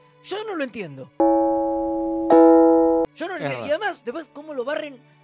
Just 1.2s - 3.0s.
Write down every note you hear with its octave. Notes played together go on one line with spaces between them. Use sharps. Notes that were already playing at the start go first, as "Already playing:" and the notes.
Already playing: E4 C#5 E5 G#5
E4 B4 E5 G#5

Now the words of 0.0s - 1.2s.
yo no lo entiendo.